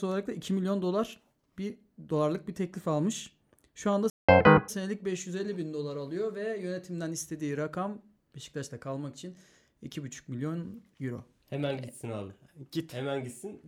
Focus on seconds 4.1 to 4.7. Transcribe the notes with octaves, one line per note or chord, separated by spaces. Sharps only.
F#2 C5
D#3 G#3 B4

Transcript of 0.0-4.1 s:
olarak da 2 milyon dolar bir dolarlık bir teklif almış. Şu anda